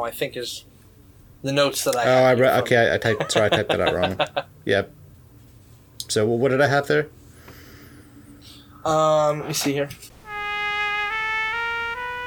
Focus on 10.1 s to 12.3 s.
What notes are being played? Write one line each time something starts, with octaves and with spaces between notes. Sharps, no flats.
G#4
A4
A#4
B4